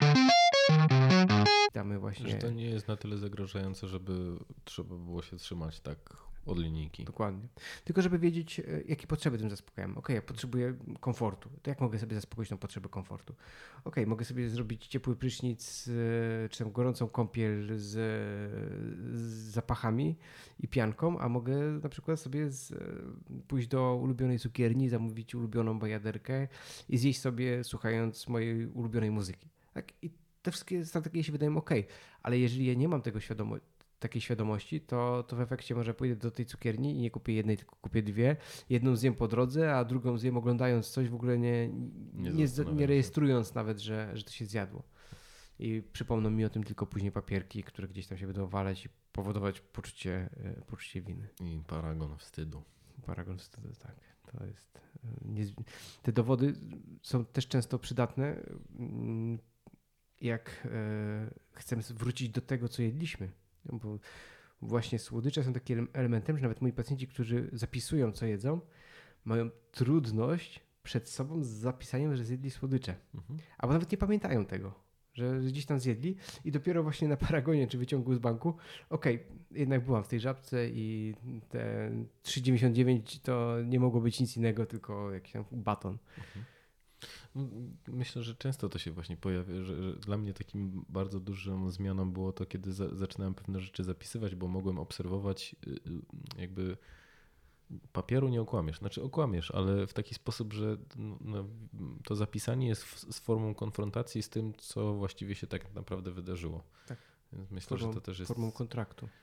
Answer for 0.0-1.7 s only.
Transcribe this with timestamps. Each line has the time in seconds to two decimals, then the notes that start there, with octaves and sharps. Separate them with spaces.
0.02 D3
0.15 C4
0.29 F5
0.53 C#5
0.69 D#3
0.90 C3
1.10 F#3
1.29 G#2
1.46 G#4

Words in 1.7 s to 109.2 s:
damy właśnie... Że to nie jest na tyle zagrażające, żeby trzeba było się trzymać tak od linijki. Dokładnie. Tylko żeby wiedzieć, e, jakie potrzeby tym zaspokajam. Ok, ja potrzebuję komfortu. To jak mogę sobie zaspokoić tą potrzebę komfortu? Ok, mogę sobie zrobić ciepły prysznic, e, czy tam gorącą kąpiel z, z zapachami i pianką, a mogę na przykład sobie z, e, pójść do ulubionej cukierni, zamówić ulubioną bajaderkę i zjeść sobie słuchając mojej ulubionej muzyki. Tak? I te wszystkie strategie się wydają ok, ale jeżeli ja nie mam tego świadomości, takiej świadomości, to, to w efekcie może pójdę do tej cukierni i nie kupię jednej, tylko kupię dwie. Jedną zjem po drodze, a drugą zjem oglądając coś, w ogóle nie, nie, nie, nie rejestrując nawet, że, że to się zjadło. I przypomną mi o tym tylko później papierki, które gdzieś tam się będą waleć i powodować poczucie, e, poczucie winy. I paragon wstydu. Paragon wstydu, tak. To jest. E, te dowody są też często przydatne, mm, jak e, chcemy wrócić do tego, co jedliśmy bo właśnie słodycze są takim elementem, że nawet moi pacjenci, którzy zapisują, co jedzą, mają trudność przed sobą z zapisaniem, że zjedli słodycze. Mhm. Albo nawet nie pamiętają tego, że gdzieś tam zjedli i dopiero właśnie na paragonie czy wyciągu z banku, okej, okay, jednak byłam w tej żabce i te 3,99 to nie mogło być nic innego, tylko jakiś tam baton. Mhm. Myślę, że często to się właśnie pojawia, że, że, dla mnie takim bardzo dużą zmianą było to, kiedy za, zaczynałem pewne rzeczy zapisywać, bo mogłem obserwować y, y, jakby papieru nie okłamiesz, znaczy okłamiesz, ale w taki sposób, że no, no to zapisanie jest z formą konfrontacji z tym, co właściwie się tak naprawdę wydarzyło. Tak. Więc myślę, formą, że to też jest. Formą kontraktu.